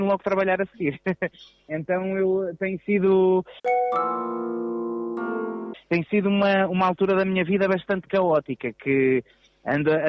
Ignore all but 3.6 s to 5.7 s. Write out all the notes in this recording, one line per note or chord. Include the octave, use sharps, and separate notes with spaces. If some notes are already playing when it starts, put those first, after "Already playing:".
B4 F#5 C#7
A#2 E3 F3 D6 E6
C3 A3 A#3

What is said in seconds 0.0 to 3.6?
logo trabalhar a seguir. então eu, tem sido,